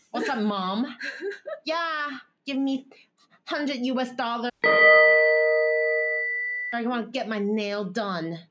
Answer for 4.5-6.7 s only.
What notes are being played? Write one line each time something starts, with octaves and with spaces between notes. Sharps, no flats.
A#4 D#5 B6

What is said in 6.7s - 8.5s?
I want to get my nail done.